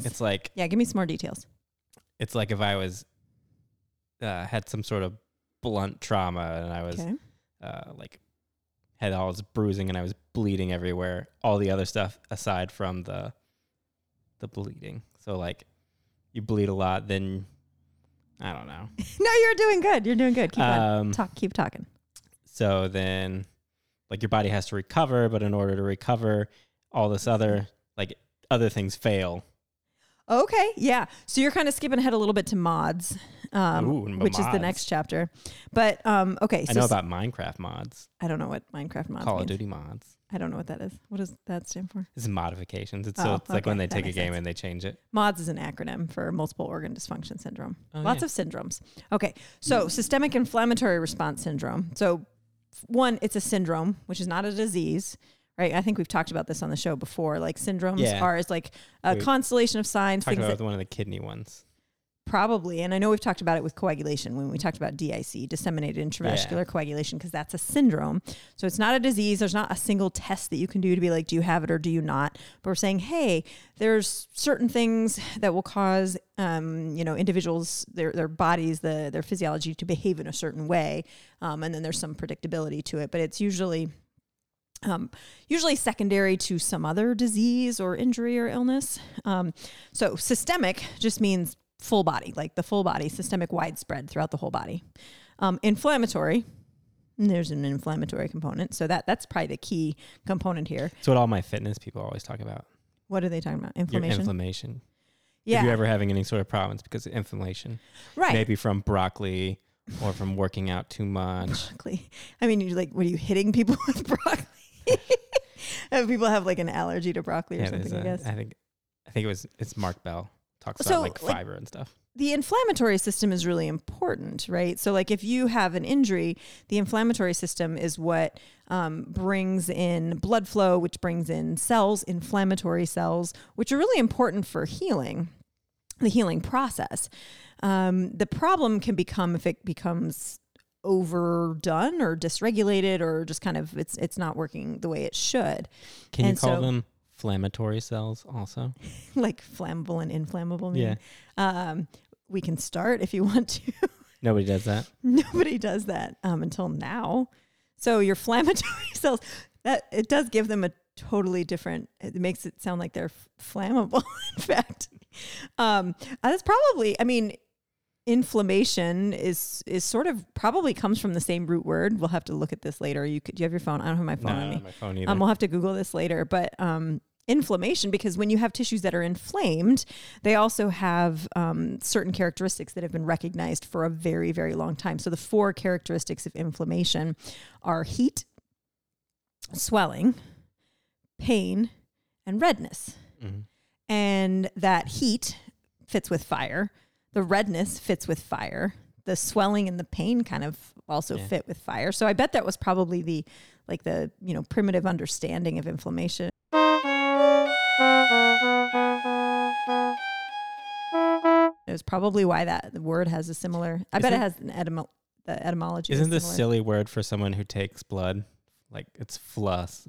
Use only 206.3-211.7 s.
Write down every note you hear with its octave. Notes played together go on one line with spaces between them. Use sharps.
D#4 C5
C#4 C#5
D5
F#5
C4
A#3
B3
B3 G#5
B3
B3 G#5
G5
G#5
G#5
E4
E4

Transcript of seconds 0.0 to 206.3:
it's like yeah, give me some more details. it's like if I was uh, had some sort of blunt trauma and I was Okay. uh, like had all this bruising and I was bleeding everywhere. All the other stuff aside from the the bleeding. So like you bleed a lot, then I don't know. No, you're doing good. You're doing good. Keep on. Um, Talk. Keep talking. so then like your body has to recover, but in order to recover, all this other like other things fail. Okay. Yeah. So you're kind of skipping ahead a little bit to mods, um, Ooh, which is the next chapter. But um, okay. So I know about Minecraft mods, I don't know what Minecraft mods Call means. of Duty mods. I don't know what that is. What does that stand for? It's modifications. It's Oh, so it's like when they that take a game sense. and they change it. MODS is an acronym for multiple organ dysfunction syndrome. Oh, Lots yeah. of syndromes. Okay, so systemic inflammatory response syndrome. So, one, it's a syndrome, which is not a disease, right? I think we've talked about this on the show before. Like syndromes Yeah. are is like a We constellation of signs, Talked things about that one of the kidney ones. Probably, and I know we've talked about it with coagulation when we talked about DIC, disseminated intravascular Yeah. coagulation, because that's a syndrome. So it's not a disease. There's not a single test that you can do to be like, do you have it or do you not? But we're saying, hey, there's certain things that will cause, um, you know, individuals, their their bodies, the their physiology to behave in a certain way, um, and then there's some predictability to it. But it's usually um, usually secondary to some other disease or injury or illness. Um, so systemic just means full body, like the full body, systemic widespread throughout the whole body. Um, inflammatory, there's an inflammatory component. So that that's probably the key component here. It's what all my fitness people always talk about. What are they talking about? Your Inflammation. inflammation. yeah. If you're ever having any sort of problems because of inflammation, right. maybe from broccoli or from working out too much. broccoli. I mean, you're like, what are you hitting people with broccoli? People have like an allergy to broccoli or Yeah, something, I a- guess. I think I think it was it's Mark Bell talks So, about like like- fiber and stuff. the inflammatory system is really important, right? So, like, if you have an injury, the inflammatory system is what um, brings in blood flow, which brings in cells, inflammatory cells, which are really important for healing, the healing process. Um, the problem can become if it becomes overdone or dysregulated or just kind of it's it's not working the way it should Can you call so- them inflammatory cells also? like flammable and inflammable maybe. Yeah. um, we can start if you want to Nobody does that. Nobody does that um, until now. So your inflammatory cells, that it does give them a totally different. It makes it sound like they're flammable. In fact, um, uh, that's probably. I mean, inflammation is is sort of probably comes from the same root word. We'll have to look at this later. You could. Do you have your phone? I don't have my No, phone I on don't me. have my phone either. Um, we'll have to Google this later, but um, inflammation because when you have tissues that are inflamed, they also have um, certain characteristics that have been recognized for a very, very long time. So the four characteristics of inflammation are heat, swelling, pain, and redness. Mhm. And that heat fits with fire. The redness fits with fire. The swelling and the pain kind of also Yeah. fit with fire. So I bet that was probably the like the you know primitive understanding of inflammation.